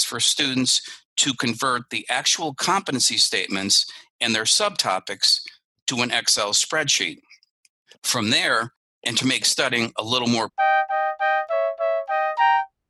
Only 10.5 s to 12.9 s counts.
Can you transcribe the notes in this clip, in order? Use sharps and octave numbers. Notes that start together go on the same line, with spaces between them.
D#5 G5
D#5 G5
D#5 G5
C#5 E5
C#5 E5
D#5 G5
G5 A#5